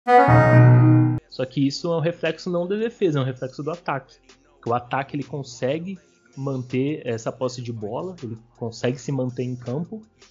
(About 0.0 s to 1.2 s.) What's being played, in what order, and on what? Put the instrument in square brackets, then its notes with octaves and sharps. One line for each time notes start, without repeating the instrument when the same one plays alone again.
[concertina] B3
C#4
[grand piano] B1 [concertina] D#4
[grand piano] B2
D#3